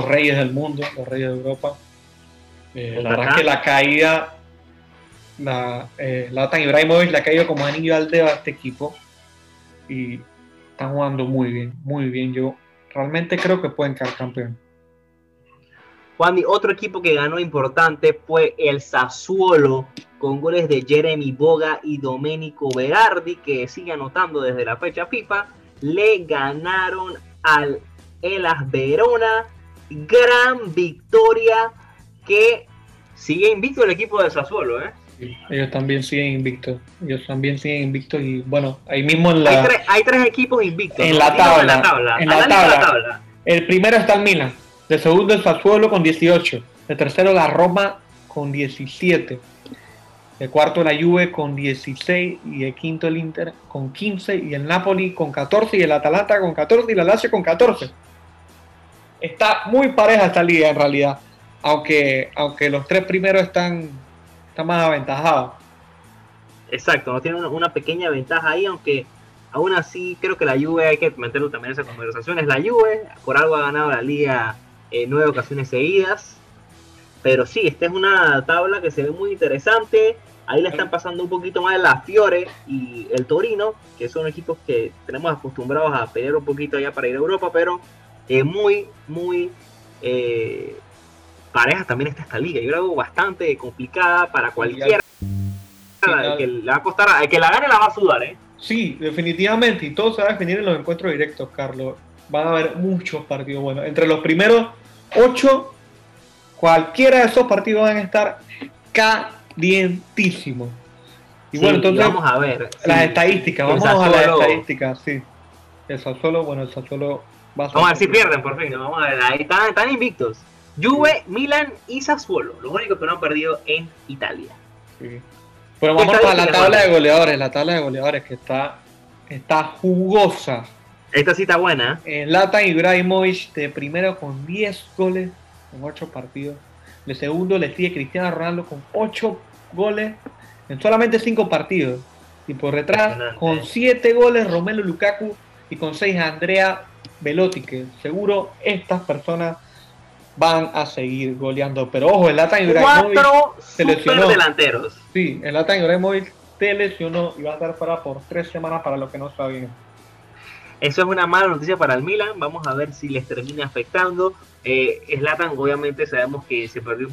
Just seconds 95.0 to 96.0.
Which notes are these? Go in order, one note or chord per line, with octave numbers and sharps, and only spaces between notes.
G2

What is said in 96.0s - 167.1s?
final- que le va a costar, el que la gane la va a sudar, ¿eh? Sí, definitivamente. Y todo se va a definir en los encuentros directos, Carlos. Van a haber muchos partidos buenos. Entre los primeros ocho, cualquiera de esos partidos van a estar calientísimos. Y Sí, bueno, entonces, vamos a ver. las sí. estadísticas. Vamos a las estadísticas, sí. El Sassuolo, bueno, el Sassuolo va a Vamos a ver si pierden por fin. Vamos a ver, ahí están, están invictos. Juve, Milan y Sassuolo, los únicos que no han perdido en Italia. Sí. Pero vamos a la tabla de goleadores. La tabla de goleadores que está, está jugosa. Esta cita buena. ¿eh? En Latan Ibrahimovic de primero con 10 goles en 8 partidos. De segundo le sigue Cristiano Ronaldo con 8 goles en solamente 5 partidos. Y por detrás con 7 goles Romelu Lukaku y con 6 Andrea Velotti, que seguro estas personas van a seguir goleando. Pero ojo, el Latan Ibrahimovic, se lesionó. delanteros. sí, el Latan Ibrahimovic se lesionó y va a estar fuera por 3 semanas para los que no saben. Eso es una mala noticia para el Milan. Vamos a ver si les termina afectando. Eh, obviamente, sabemos que se perdió un